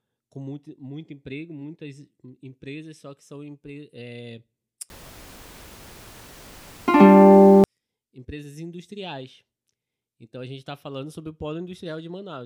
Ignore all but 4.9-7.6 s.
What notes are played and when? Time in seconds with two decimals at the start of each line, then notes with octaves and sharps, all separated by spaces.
6.88 F4
6.94 D4
7.00 G3